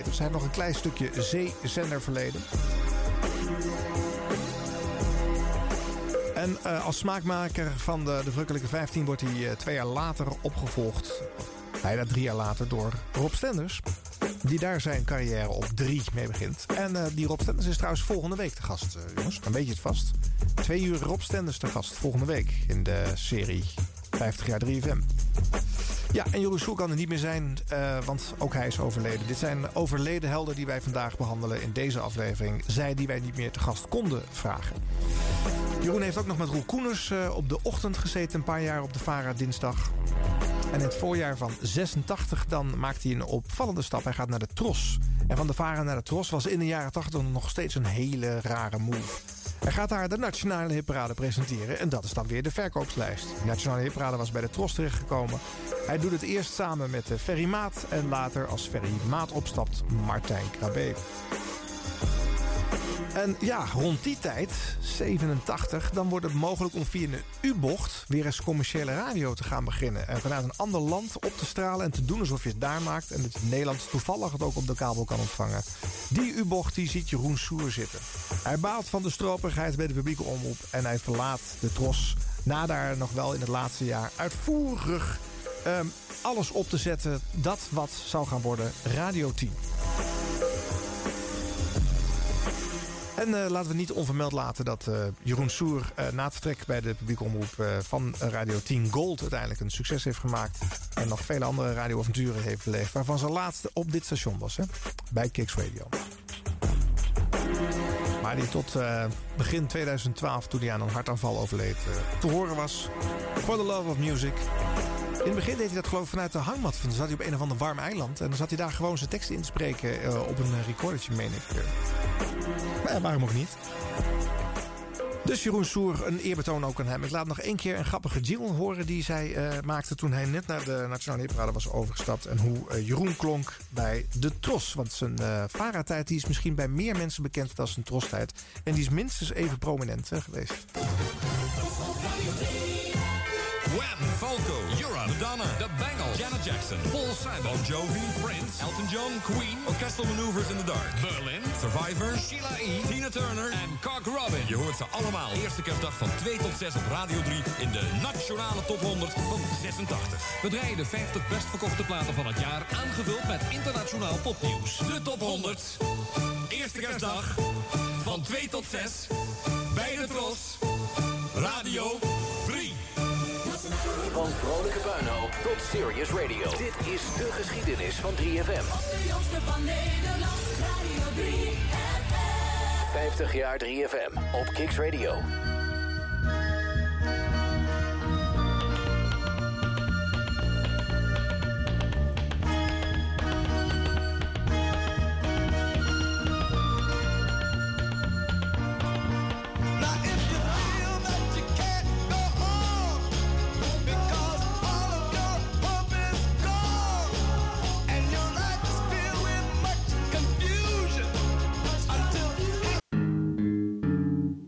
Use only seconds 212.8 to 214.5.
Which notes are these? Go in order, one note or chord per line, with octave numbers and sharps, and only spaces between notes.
D#2 G#2
G#2
F#2 D3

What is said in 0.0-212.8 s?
Dus hij heeft nog een klein stukje zeezender verleden. En eh, als smaakmaker van de, de Verrukkelijke 15 wordt hij eh, twee jaar later opgevolgd. Bijna drie jaar later door Rob Stenders. Die daar zijn carrière op drie mee begint. En eh, die Rob Stenders is trouwens volgende week te gast, eh, jongens. Dan weet je het vast. Twee uur Rob Stenders te gast volgende week in de serie 50 jaar 3FM. Ja, en Jeroen Soer kan er niet meer zijn, eh, want ook hij is overleden. Dit zijn overleden helden die wij vandaag behandelen in deze aflevering. Zij die wij niet meer te gast konden vragen. Jeroen heeft ook nog met Roel Koeners eh, op de ochtend gezeten, een paar jaar op de VARA dinsdag. En in het voorjaar van 86 dan maakt hij een opvallende stap. Hij gaat naar de Tros. En van de VARA naar de Tros was in de jaren 80 nog steeds een hele rare move. Hij gaat daar de Nationale Hitparade presenteren. En dat is dan weer de verkoopslijst. De Nationale Hitparade was bij de Tros terechtgekomen. Hij doet het eerst samen met eh, Ferry Maat. En later als Ferry Maat opstapt, Martijn Krabbe. En ja, rond die tijd, 87, dan wordt het mogelijk om via een U-bocht weer eens commerciële radio te gaan beginnen. En vanuit een ander land op te stralen en te doen alsof je het daar maakt. En dat Nederland toevallig het ook op de kabel kan ontvangen. Die U-bocht die ziet Jeroen Soer zitten. Hij baalt van de stroperigheid bij de publieke omroep en hij verlaat de tros. Na daar nog wel in het laatste jaar uitvoerig ehm, alles op te zetten. Dat wat zou gaan worden Radio 10. En eh, laten we niet onvermeld laten dat eh, Jeroen Soer eh, na het vertrek bij de publieke omroep van Radio 10 Gold uiteindelijk een succes heeft gemaakt. En nog vele andere radioavonturen heeft beleefd. Waarvan zijn laatste op dit station was, hè? bij Kicks Radio. Maar die tot begin 2012, toen hij aan een hartaanval overleed, te horen was. For the Love of Music. In het begin deed hij dat geloof ik vanuit de hangmat. Dan zat hij op een of ander warm eiland. En dan zat hij daar gewoon zijn teksten in te spreken eh, op een recordertje, meen ik. eh. Maar ja, waarom ook niet? Dus Jeroen Soer, een eerbetoon ook aan hem. Ik laat nog één keer een grappige jingle horen die zij eh, maakte toen hij net naar de Nationale Hitparade was overgestapt. En hoe eh, Jeroen klonk bij de Tros. Want zijn eh Vara-tijd die is misschien bij meer mensen bekend dan zijn Tros-tijd. En die is minstens even prominent eh, geweest. Jackson, Paul Simon, Bon Jovi, Prince, Elton John, Queen, Orchestral Maneuvers in the Dark, Berlin, Survivor, Sheila E., Tina Turner. En Cock Robin. Je hoort ze allemaal. Eerste kerstdag van 2 tot 6 op Radio 3 in de nationale top 100 van 86. We draaien de 50 best verkochte platen van het jaar, aangevuld met internationaal popnieuws. De top 100, eerste kerstdag van 2 tot 6 bij de Tros, Radio 3. Van vrolijke puinhoop tot serious radio. Dit is de geschiedenis van 3FM. De jongste van Nederland, Radio 3 FM. 50 jaar 3FM op Kicks Radio.